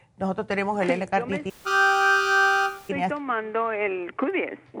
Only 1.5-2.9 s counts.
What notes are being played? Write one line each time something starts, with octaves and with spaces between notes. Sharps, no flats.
G4 G5 D6 D#6 F6 F#6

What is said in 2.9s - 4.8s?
Yo me estoy tomando el Q10.